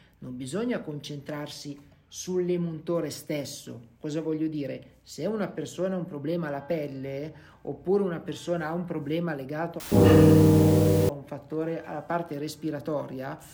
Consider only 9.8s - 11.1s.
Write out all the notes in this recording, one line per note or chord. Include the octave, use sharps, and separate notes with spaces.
A1 G2 D#3